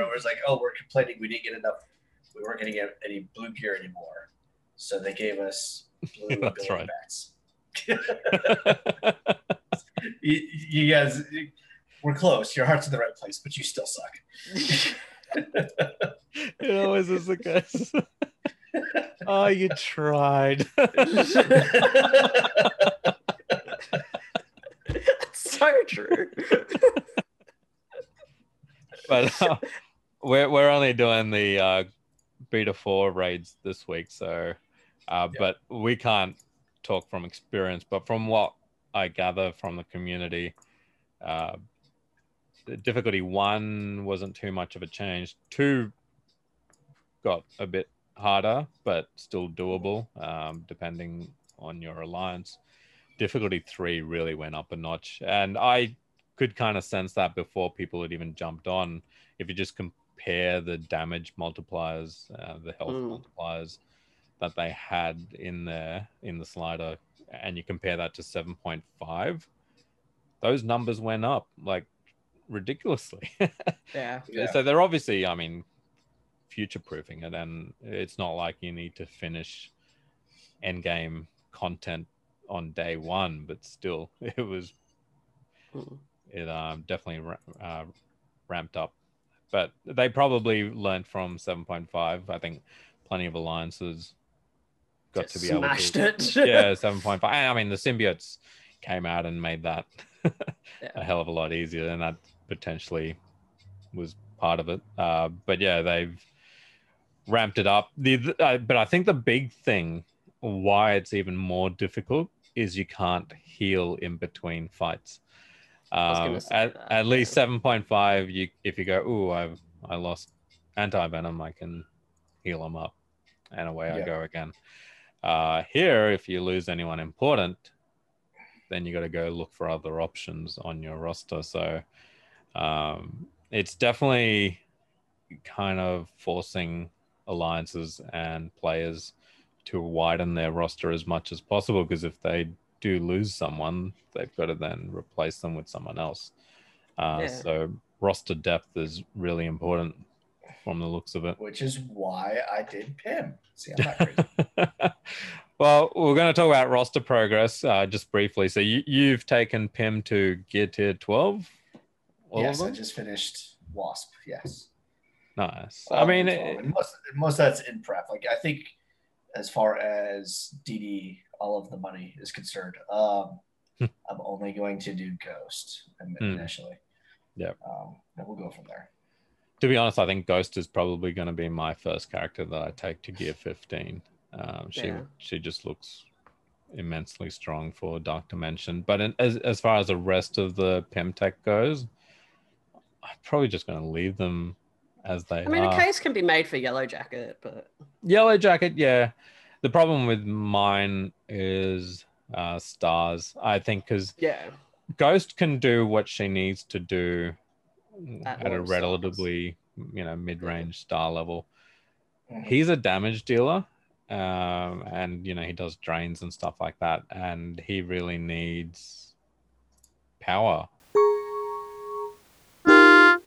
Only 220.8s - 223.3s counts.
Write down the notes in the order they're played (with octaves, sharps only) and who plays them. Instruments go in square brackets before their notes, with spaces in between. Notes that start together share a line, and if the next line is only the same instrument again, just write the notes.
[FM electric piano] G#4 A#5 C#6
[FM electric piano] D#4 G4 A#4 [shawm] F4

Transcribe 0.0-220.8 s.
it was like, oh, we're complaining we didn't get enough. We weren't going to get any blue gear anymore, so they gave us blue That's ability right. bats. you, you guys, we're close. Your heart's in the right place, but you still suck. it always is the case. oh, you tried. That's so true. but uh, we're we're only doing the uh, beta four raids this week, so uh, but we can't talk from experience. But from what I gather from the community, uh, difficulty one wasn't too much of a change. Two got a bit harder, but still doable, um, depending on your alliance. Difficulty three really went up a notch, and I could kind of sense that before people had even jumped on. If you just compare the damage multipliers, uh, the health Mm. multipliers that they had in there in the slider, and you compare that to 7.5, those numbers went up like ridiculously. Yeah. Yeah. So they're obviously, I mean, future proofing it, and it's not like you need to finish end game content on day one, but still, it was Mm. it um, definitely ra- uh, ramped up. But they probably learned from 7.5. I think plenty of alliances got Just to be able smashed to. it. yeah, 7.5. I mean, the symbiotes came out and made that Yeah. a hell of a lot easier, and that potentially was part of it. Uh, but yeah, they've ramped it up. The, uh, but I think the big thing why it's even more difficult is you can't heal in between fights. Um, say at, at least 7.5, you if you go, ooh, I've I lost anti venom, I can heal them up, and away I go again. Uh, here, if you lose anyone important, then you got to go look for other options on your roster. So um, it's definitely kind of forcing alliances and players to widen their roster as much as possible because if they do lose someone, they've got to then replace them with someone else. Uh, Yeah. So roster depth is really important from the looks of it. Which is why I did Pim. See, I'm well, we're going to talk about roster progress uh, just briefly. So you, you've taken Pim to gear tier 12? All yes, of I just finished Wasp. Yes. Nice. All I mean, it- most, most of that's in prep. Like I think, as far as DD, all of the money is concerned, um, Hmm. I'm only going to do Ghost Hmm. initially. Yep. Um, and we'll go from there. to be honest, I think Ghost is probably going to be my first character that I take to gear 15. Um, she Yeah. she just looks immensely strong for Dark Dimension. But in, as as far as the rest of the Pim tech goes, I'm probably just going to leave them as they are. I mean, are. a case can be made for Yellow Jacket, but Yellow Jacket, yeah. The problem with mine is uh, stars. I think because yeah, Ghost can do what she needs to do At at, a low stars. relatively, you know, mid-range star level. He's a damage dealer, um, and you know he does drains and stuff like that, and he really needs power